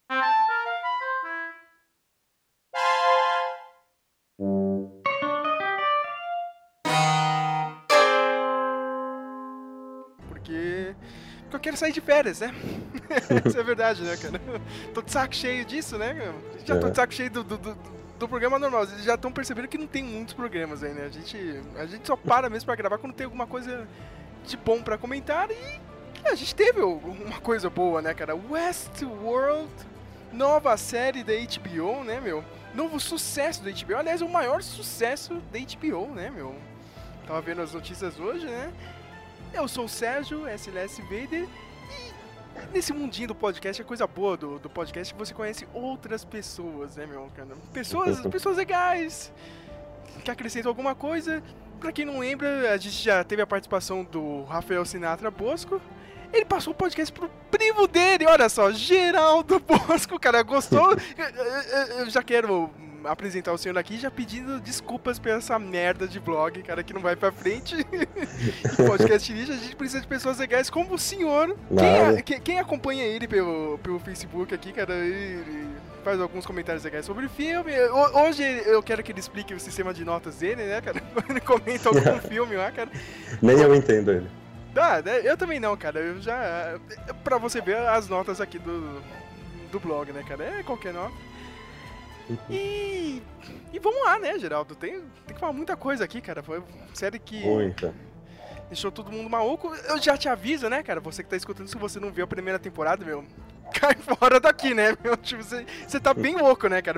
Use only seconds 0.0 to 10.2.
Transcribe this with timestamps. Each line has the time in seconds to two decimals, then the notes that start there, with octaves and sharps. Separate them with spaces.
0.10 C4
0.22 A5
0.49 A#4
0.66 F5
0.84 B5
1.01 C5
1.24 E4
2.73 C5 F5 G#5 A5 B5 C6
4.40 G2
5.06 C#5
5.22 D4
5.45 D#5
5.60 G4
5.78 D5
6.04 F5
6.85 D#3 B3 D#4
7.90 C4 G#4 C5 D5